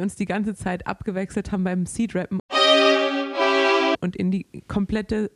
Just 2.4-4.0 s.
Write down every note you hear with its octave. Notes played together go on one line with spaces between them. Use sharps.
C#4 G4 D#5
C#4 E4 G4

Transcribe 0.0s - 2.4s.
uns die ganze Zeit abgewechselt haben beim Seed-Rappen